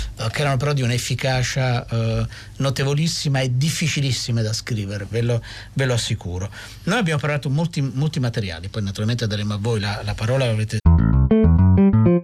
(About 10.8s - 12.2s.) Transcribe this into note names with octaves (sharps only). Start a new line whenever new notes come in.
E2
A1
C2
A3
E2
F#2
G3
A2
F3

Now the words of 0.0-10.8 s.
eh, che erano però di un'efficacia eh, notevolissima e difficilissime da scrivere, ve lo, ve lo assicuro. Noi abbiamo parlato molti, molti materiali, poi naturalmente daremo a voi la, la parola, l'avete